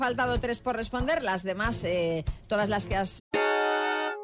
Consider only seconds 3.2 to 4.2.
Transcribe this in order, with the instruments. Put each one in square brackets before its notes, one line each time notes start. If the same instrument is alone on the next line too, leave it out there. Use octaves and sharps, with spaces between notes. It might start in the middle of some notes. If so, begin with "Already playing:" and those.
[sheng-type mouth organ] D#4 D#5 F#5 [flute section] F#4 A5 F6 [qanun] G#4 C#5